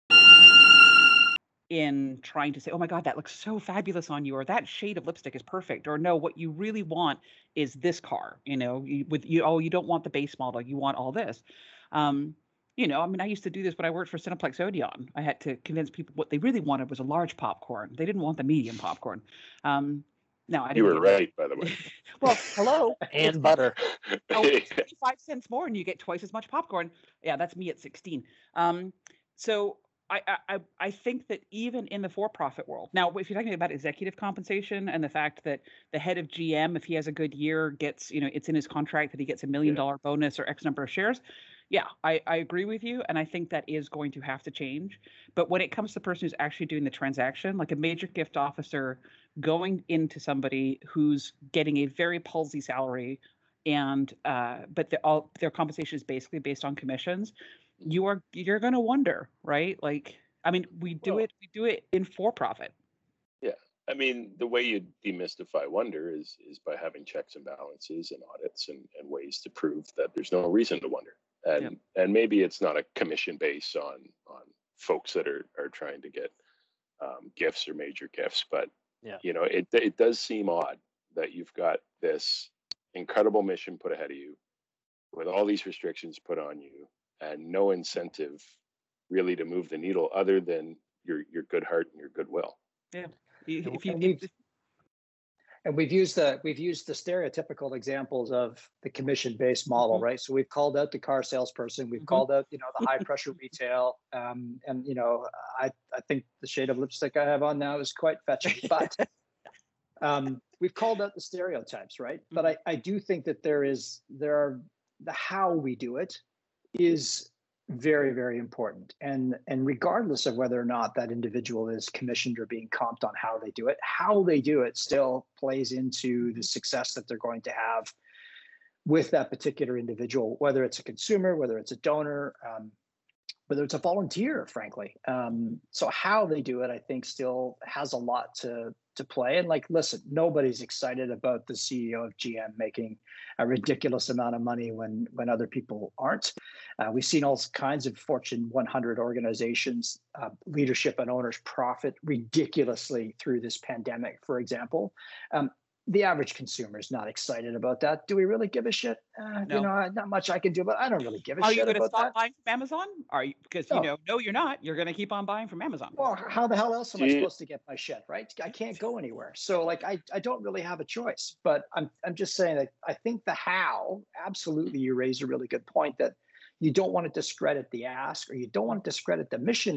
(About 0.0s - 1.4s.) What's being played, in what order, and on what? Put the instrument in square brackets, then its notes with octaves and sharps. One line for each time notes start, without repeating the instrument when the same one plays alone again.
[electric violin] F6